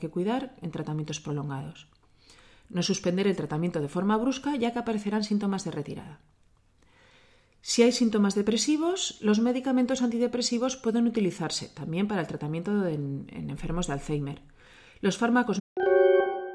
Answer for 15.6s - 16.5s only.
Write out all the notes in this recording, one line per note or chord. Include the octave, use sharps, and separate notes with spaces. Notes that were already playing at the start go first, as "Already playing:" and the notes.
F#4 G4 C#5 G5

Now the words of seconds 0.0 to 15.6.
que cuidar en tratamientos prolongados. No suspender el tratamiento de forma brusca ya que aparecerán síntomas de retirada. Si hay síntomas depresivos, los medicamentos antidepresivos pueden utilizarse también para el tratamiento en, enfermos de Alzheimer. Los fármacos